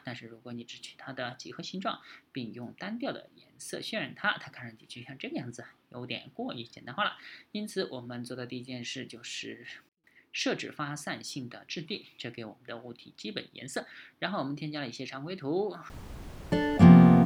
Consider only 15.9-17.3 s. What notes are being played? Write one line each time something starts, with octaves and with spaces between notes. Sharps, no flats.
D4 A4
C3 F3 A#3 B3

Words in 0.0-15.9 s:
但是如果你只取它的几何形状，并用单调的颜色渲染它，它看上去就像这个样子，有点过于简单化了。因此，我们做的第一件事就是。设置发散性的质地，这给我们的物体基本颜色。然后我们添加了一些常规图，